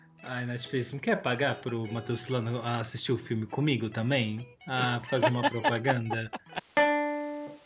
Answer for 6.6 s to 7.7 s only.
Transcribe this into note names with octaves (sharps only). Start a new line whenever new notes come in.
D4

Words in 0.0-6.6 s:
Ai, Netflix, não quer pagar pro Matheus Silano assistir o filme comigo também? A fazer uma propaganda?